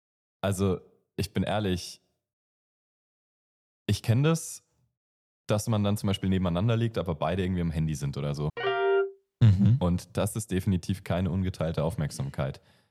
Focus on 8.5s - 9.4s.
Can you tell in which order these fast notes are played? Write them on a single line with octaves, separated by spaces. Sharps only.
A#4 F#5 G4 F5